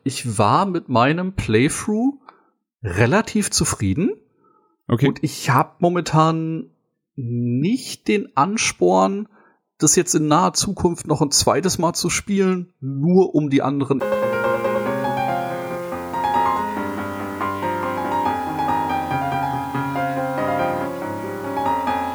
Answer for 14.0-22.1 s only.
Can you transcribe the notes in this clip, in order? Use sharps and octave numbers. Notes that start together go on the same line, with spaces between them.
G#3 C5
C5
A#2 C5
A#4
A#2 C5
C5
G#3 C5
C5
C3 C#5
C3 G#5
G5
F3 F5
F3
F3
F2
F3 A#5
G#5
F2 A#5
C6
G#3 A#5
G2
G2
G2
G2 C6
F3 A#5
C4 C6
G#5
G2
A#5
F2 G#5
D#3
G#5
F2 A#5
F2 G5
C#3 G5
F5
C#3 G5
G#5
C#3
C#3
C4 F5
C4
G2 D#5
F5
F3 G5
C#4
G#2
G3
C#4
G#5
F2 A#5
F2 G#5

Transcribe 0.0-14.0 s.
Ich war mit meinem Playthrough relativ zufrieden. Okay. Und ich habe momentan nicht den Ansporn, das jetzt in naher Zukunft noch ein zweites Mal zu spielen, nur um die anderen